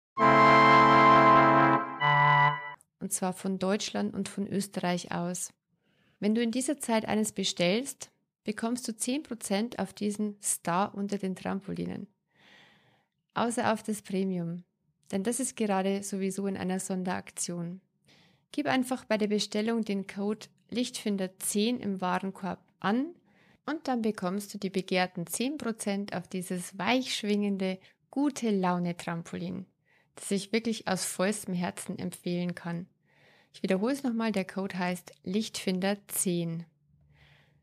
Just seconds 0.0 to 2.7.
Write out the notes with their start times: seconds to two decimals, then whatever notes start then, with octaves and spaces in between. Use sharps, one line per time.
0.19 C#3 A3 C4 E4 C6
2.00 D3 B5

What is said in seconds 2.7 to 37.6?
und zwar von Deutschland und von Österreich aus. Wenn du in dieser Zeit eines bestellst, bekommst du 10% auf diesen Star unter den Trampolinen. Außer auf das Premium, denn das ist gerade sowieso in einer Sonderaktion. Gib einfach bei der Bestellung den Code Lichtfinder10 im Warenkorb an und dann bekommst du die begehrten 10% auf dieses weichschwingende, gute Laune Trampolin, das ich wirklich aus vollstem Herzen empfehlen kann. Ich wiederhole es nochmal, der Code heißt Lichtfinder10.